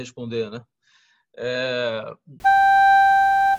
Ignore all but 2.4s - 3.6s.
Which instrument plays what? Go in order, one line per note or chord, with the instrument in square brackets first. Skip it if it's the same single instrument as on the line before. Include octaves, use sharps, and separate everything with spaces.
[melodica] G5